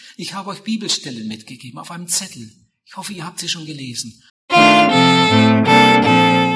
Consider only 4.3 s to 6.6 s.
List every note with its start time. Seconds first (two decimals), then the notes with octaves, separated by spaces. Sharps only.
4.52 D#3 A3 D4 F4 F5
4.90 C3 F3 C4 A4
5.28 A2 A3 C4
5.66 C3 G3 A#3 D4 A4
6.04 A#2 F3 C4 A4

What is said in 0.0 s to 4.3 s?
Ich habe euch Bibelstellen mitgegeben auf einem Zettel. Ich hoffe, ihr habt sie schon gelesen.